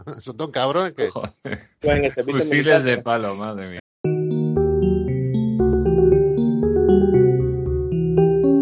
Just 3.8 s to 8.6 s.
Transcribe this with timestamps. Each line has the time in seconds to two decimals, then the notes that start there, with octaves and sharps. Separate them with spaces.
4.04 D#3 F#4
4.31 A#3
4.56 D#2 G4
4.82 F#3
5.08 C3
5.34 A3
5.59 C#2 F#4
5.73 F#4
5.86 E3 G4
5.98 F#4
6.12 D3 G4
6.37 A#3
6.63 D#2 G#4
6.76 F#4
6.89 G3 F#4
7.02 G4
7.14 C3 F#4
7.40 D2
7.66 D2
7.92 E3
8.17 E3 G4
8.44 C#4